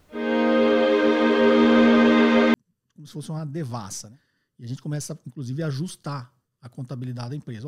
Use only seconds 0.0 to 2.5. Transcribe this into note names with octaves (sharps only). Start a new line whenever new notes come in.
A#3 D#4 G#4 C5